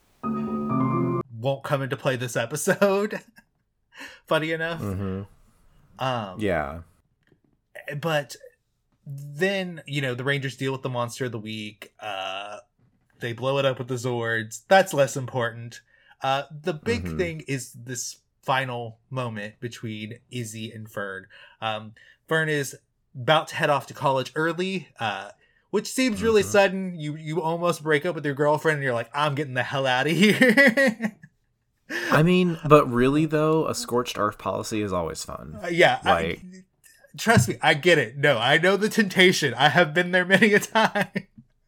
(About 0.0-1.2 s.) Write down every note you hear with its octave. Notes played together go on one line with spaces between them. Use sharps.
D2 D#6
D2
C3 D6
C6
F3 D6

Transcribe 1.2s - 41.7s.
won't come into play this episode. Funny enough, Mhm. um, Yeah. but then you know the rangers deal with the monster of the week uh they blow it up with the zords that's less important uh the big Mhm. thing is this final moment between izzy and fern um fern is about to head off to college early uh which seems really Mhm. sudden you you almost break up with your girlfriend and you're like i'm getting the hell out of here I mean, but really though, a scorched earth policy is always fun. Uh, yeah, Like- I, trust me, I get it. No, I know the temptation. I have been there many a time.